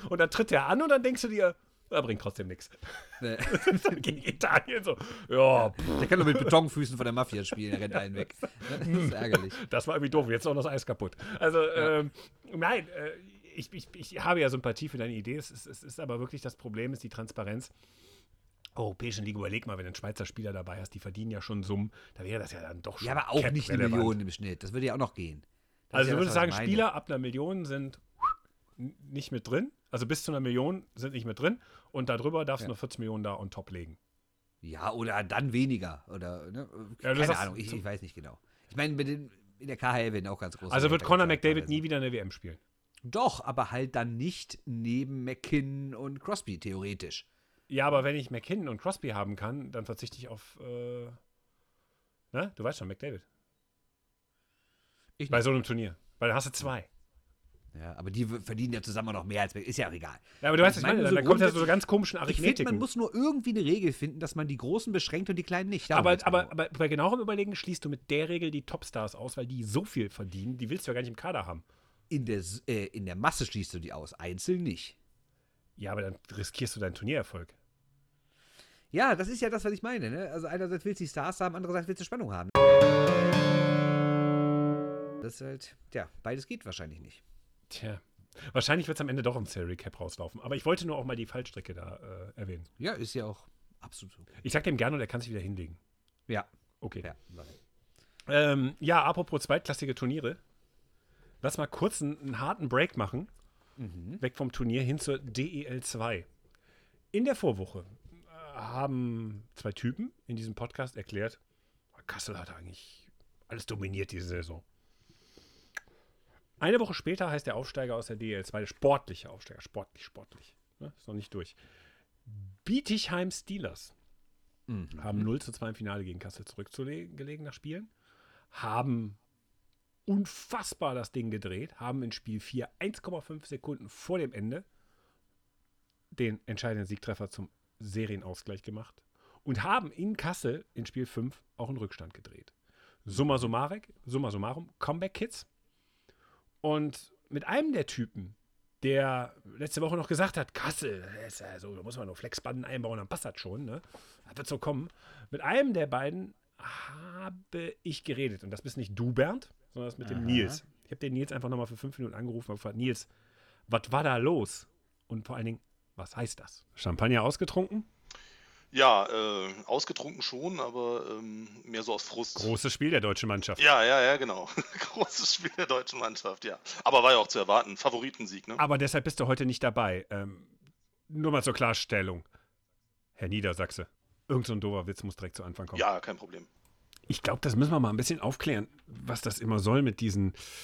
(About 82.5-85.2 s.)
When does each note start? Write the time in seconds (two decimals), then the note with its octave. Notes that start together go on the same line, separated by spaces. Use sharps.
82.55 C#3 C#5
82.81 D3
83.07 F3
83.33 D3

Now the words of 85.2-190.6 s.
Das ist halt, ja, beides geht wahrscheinlich nicht. Tja. Wahrscheinlich wird es am Ende doch im Salary Cap rauslaufen. Aber ich wollte nur auch mal die Fallstrecke da äh, erwähnen. Ja, ist ja auch absolut so. Ich sag dem gerne und er kann sich wieder hinlegen. Ja. Okay. Ja. Ähm, ja, apropos zweitklassige Turniere. Lass mal kurz einen, einen harten Break machen. Weg vom Turnier hin zur DEL 2. In der Vorwoche äh, haben zwei Typen in diesem Podcast erklärt, Kassel hat eigentlich alles dominiert diese Saison. Eine Woche später heißt der Aufsteiger aus der DEL 2, der sportliche Aufsteiger, sportlich, sportlich. Ne? Ist noch nicht durch. Bietigheim Steelers haben 0 zu 2 im Finale gegen Kassel zurückgelegen nach Spielen, haben unfassbar das Ding gedreht, haben in Spiel 4 1,5 Sekunden vor dem Ende den entscheidenden Siegtreffer zum Serienausgleich gemacht und haben in Kassel in Spiel 5 auch einen Rückstand gedreht. Summa summarum, summa summarum Comeback Kids. Und mit einem der Typen, der letzte Woche noch gesagt hat, Kassel, das ist ja so, da muss man nur Flexbanden einbauen, dann passt das schon, ne? Das wird so kommen. Mit einem der beiden habe ich geredet. Und das bist nicht du, Bernd, sondern das mit dem Nils. Ich habe den Nils einfach nochmal für fünf Minuten angerufen und gefragt, Nils, was war da los? Und vor allen Dingen, was heißt das? Champagner ausgetrunken? Ja, äh, ausgetrunken schon, aber ähm, mehr so aus Frust. Großes Spiel der deutschen Mannschaft. Ja, ja, ja, genau. Großes Spiel der deutschen Mannschaft, ja. Aber war ja auch zu erwarten. Favoritensieg, ne? Aber deshalb bist du heute nicht dabei. Ähm, nur mal zur Klarstellung. Herr Niedersachse, irgend so ein doofer Witz muss direkt zu Anfang kommen. Ja, kein Problem. Ich glaube, das müssen wir mal ein bisschen aufklären, was das immer soll mit diesen